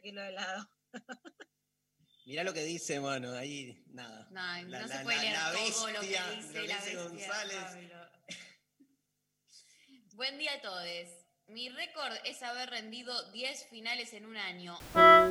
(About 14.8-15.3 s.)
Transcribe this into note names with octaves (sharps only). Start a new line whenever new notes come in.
F#3 E4